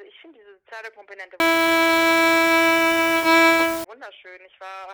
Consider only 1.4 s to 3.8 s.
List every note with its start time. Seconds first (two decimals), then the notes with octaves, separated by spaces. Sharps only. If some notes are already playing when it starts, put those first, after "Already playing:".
Already playing: E4
3.24 E4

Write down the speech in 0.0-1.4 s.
ich finde diese soziale Komponente